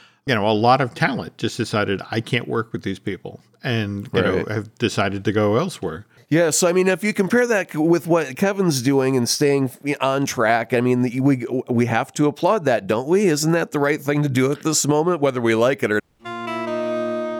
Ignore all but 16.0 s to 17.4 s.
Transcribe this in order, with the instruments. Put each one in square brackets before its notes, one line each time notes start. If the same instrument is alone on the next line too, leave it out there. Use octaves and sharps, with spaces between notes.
[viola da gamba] A#2 [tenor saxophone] F4
[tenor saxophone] E4
D#4